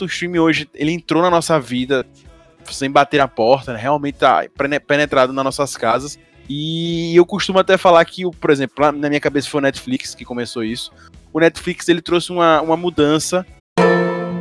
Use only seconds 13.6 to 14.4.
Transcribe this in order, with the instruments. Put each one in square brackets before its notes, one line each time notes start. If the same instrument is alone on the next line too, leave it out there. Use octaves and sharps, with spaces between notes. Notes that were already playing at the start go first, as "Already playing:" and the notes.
[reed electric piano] F3 C5 [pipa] A#3 E4 A4